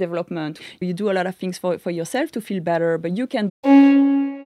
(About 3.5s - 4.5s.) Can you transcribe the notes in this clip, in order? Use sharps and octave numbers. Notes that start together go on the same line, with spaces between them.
C#4